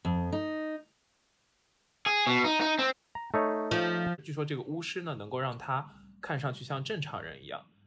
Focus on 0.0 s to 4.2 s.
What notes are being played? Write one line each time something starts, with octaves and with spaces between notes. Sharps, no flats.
F2
D#4
G#4
B2
D#4
D#4
C4
A#5
A3 D#4 C#5
F3